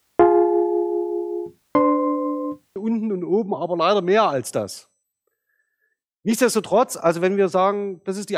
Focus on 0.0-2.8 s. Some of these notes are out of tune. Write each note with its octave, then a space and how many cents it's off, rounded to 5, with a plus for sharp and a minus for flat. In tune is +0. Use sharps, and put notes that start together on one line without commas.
F4 +0 G#4 +0 A5 -40
D4 +0 C5 -45 C6 +0